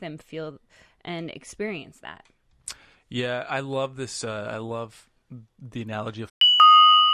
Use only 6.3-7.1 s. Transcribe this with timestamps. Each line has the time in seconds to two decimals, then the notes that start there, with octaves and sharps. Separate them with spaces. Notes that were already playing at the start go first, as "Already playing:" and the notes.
6.41 F#7
6.60 D#6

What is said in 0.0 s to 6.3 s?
them feel and experience that? Yeah, I love this. Uh, I love the analogy of